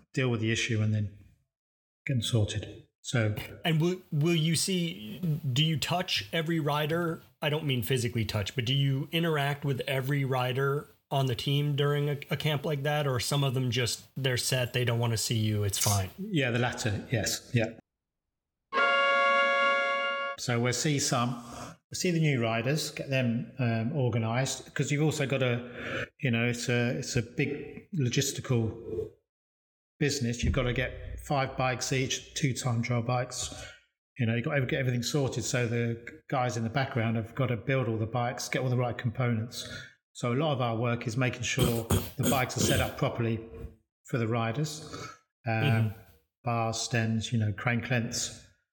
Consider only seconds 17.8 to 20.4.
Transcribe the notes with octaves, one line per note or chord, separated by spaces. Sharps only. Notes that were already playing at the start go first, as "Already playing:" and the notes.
C#5 F5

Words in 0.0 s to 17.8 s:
deal with the issue, and then get them sorted. So, and will will you see? Do you touch every rider? I don't mean physically touch, but do you interact with every rider on the team during a, a, camp like that, or some of them just they're set, they don't want to see you, it's fine. Yeah, the latter. Yes, yeah.